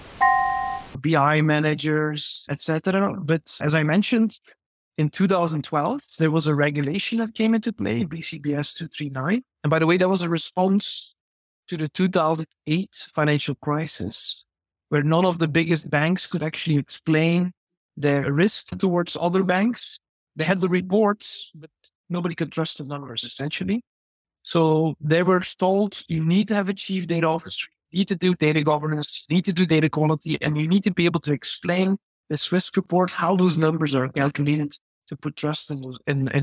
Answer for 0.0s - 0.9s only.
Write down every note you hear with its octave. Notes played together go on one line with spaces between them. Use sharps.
F#5 G5 C6 A#6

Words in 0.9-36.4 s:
BI managers, etc. But as I mentioned, in 2012, there was a regulation that came into play, BCBS 239. And by the way, that was a response to the 2008 financial crisis, where none of the biggest banks could actually explain their risk towards other banks. They had the reports, but nobody could trust the numbers essentially. So they were told you need to have a chief data officer, you need to do data governance, you need to do data quality, and you need to be able to explain this risk report, how those numbers are calculated to put trust in those, in, in